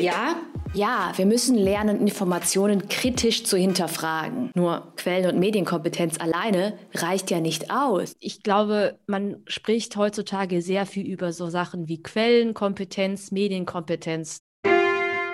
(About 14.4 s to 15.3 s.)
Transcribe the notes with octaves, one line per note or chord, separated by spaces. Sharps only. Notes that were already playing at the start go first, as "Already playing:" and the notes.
F4 G4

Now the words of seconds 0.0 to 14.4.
Ja, ja, wir müssen lernen, Informationen kritisch zu hinterfragen. Nur Quellen- und Medienkompetenz alleine reicht ja nicht aus. Ich glaube, man spricht heutzutage sehr viel über so Sachen wie Quellenkompetenz, Medienkompetenz.